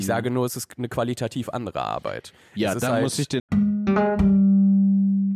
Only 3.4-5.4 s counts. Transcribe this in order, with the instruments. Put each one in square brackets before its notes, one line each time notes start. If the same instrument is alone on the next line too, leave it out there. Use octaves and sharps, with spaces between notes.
[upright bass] G#3
G3
G#3
G3